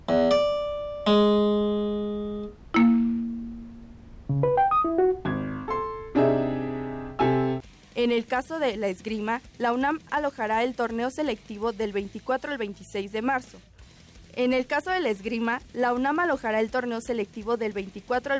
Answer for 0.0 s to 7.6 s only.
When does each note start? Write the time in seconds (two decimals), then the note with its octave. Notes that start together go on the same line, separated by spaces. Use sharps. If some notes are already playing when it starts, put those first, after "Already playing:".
0.09 E2
0.31 D5
1.07 G#3
2.74 A#3 E4
4.29 C#3
4.43 B4
4.57 G5
4.71 D#6
4.84 E4
4.98 F#4
5.25 G#1 G#6
5.68 A4 C6
6.15 C3 D4 D#4 G#4 E5
7.19 C3 A4 G#5 E6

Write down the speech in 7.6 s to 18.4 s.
En el caso de la esgrima, la UNAM alojará el torneo selectivo del 24 al 26 de marzo, en el caso de la esgrima, la UNAM alojará el torneo selectivo del 24 al